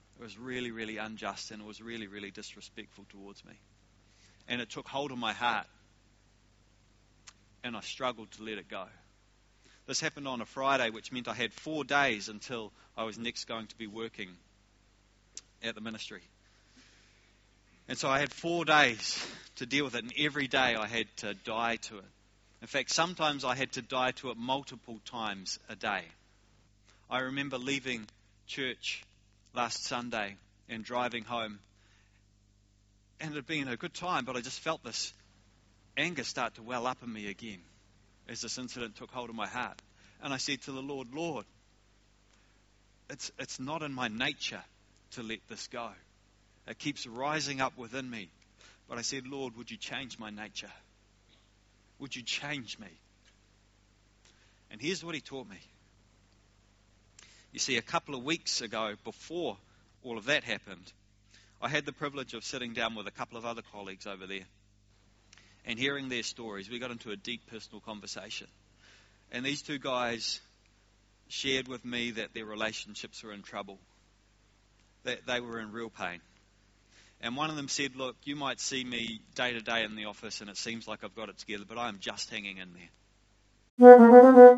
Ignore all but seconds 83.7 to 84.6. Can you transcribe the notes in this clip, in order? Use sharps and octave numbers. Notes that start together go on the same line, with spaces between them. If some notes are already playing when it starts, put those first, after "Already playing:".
B3
A#3
B3
C4
B3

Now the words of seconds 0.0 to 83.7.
Was really, really unjust and it was really, really disrespectful towards me. And it took hold of my heart and I struggled to let it go. This happened on a Friday, which meant I had four days until I was next going to be working at the ministry. And so I had four days to deal with it, and every day I had to die to it. In fact, sometimes I had to die to it multiple times a day. I remember leaving church last Sunday and driving home, and it had been a good time, but I just felt this anger start to well up in me again as this incident took hold of my heart. And I said to the Lord, Lord, it's, it's not in my nature to let this go. It keeps rising up within me. But I said, Lord, would you change my nature? Would you change me? And here's what he taught me. You see, a couple of weeks ago, before all of that happened, I had the privilege of sitting down with a couple of other colleagues over there and hearing their stories. We got into a deep personal conversation. And these two guys shared with me that their relationships were in trouble, that they were in real pain. And one of them said, Look, you might see me day to day in the office and it seems like I've got it together, but I am just hanging in there.